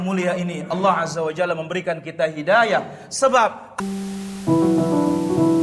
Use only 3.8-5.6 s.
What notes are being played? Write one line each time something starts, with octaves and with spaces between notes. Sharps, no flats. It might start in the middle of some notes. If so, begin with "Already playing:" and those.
Already playing: G3 G4
E3 E4
F#3 F#4
E3 E4
D4
D4
F#4
E3 E4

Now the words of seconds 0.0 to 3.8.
mulia ini. Allah Azza wa Jalla memberikan kita hidayah. Sebab